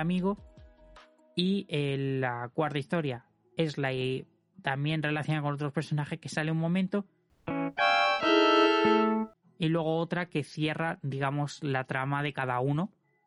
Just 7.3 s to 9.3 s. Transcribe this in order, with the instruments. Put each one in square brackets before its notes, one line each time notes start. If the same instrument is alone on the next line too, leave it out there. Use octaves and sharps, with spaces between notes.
[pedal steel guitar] E3 C#4
[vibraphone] D5 C#6 [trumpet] F5 [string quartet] G5 E6 [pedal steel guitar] G#5
[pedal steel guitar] D#4 [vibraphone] E4 G#4 [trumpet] A4 [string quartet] E5 F6 G6
[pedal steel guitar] A3